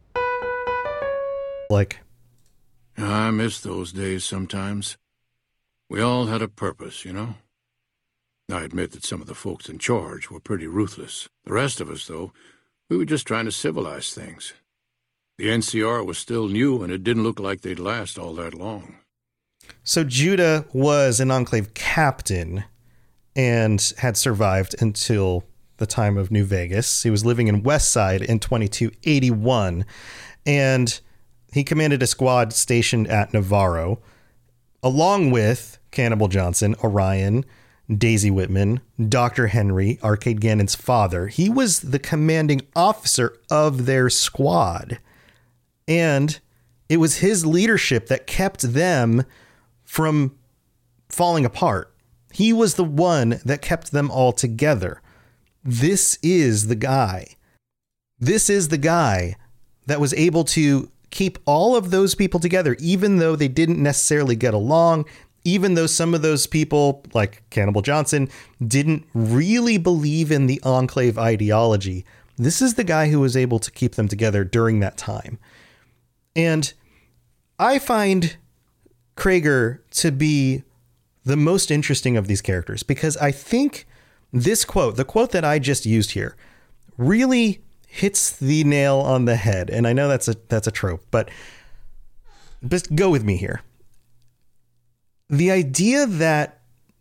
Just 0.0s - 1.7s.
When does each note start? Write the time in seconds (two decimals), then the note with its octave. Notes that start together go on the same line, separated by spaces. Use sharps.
0.16 B4
0.42 B4
0.67 B4
0.85 D5
1.02 C#5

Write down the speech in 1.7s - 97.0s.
like. I miss those days sometimes. We all had a purpose, you know? I admit that some of the folks in charge were pretty ruthless. The rest of us, though, we were just trying to civilize things. The NCR was still new, and it didn't look like they'd last all that long. So Judah was an Enclave captain and had survived until the time of New Vegas. He was living in Westside in 2281, and he commanded a squad stationed at Navarro, along with Cannibal Johnson, Orion, Daisy Whitman, Dr. Henry, Arcade Gannon's father. He was the commanding officer of their squad. And it was his leadership that kept them from falling apart. He was the one that kept them all together. This is the guy. This is the guy that was able to keep all of those people together, even though they didn't necessarily get along, even though some of those people, like Cannibal Johnson, didn't really believe in the Enclave ideology, this is the guy who was able to keep them together during that time. And I find Kreger to be the most interesting of these characters because I think this quote, the quote that I just used here, really hits the nail on the head. And I know that's a that's a trope, but just go with me here the idea that